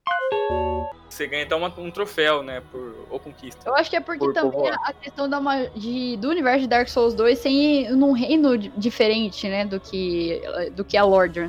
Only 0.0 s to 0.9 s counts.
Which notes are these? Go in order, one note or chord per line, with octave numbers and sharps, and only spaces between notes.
F5 C6 F#6
C5
G#4 B4 C#5 A5
D#2 F#4 D5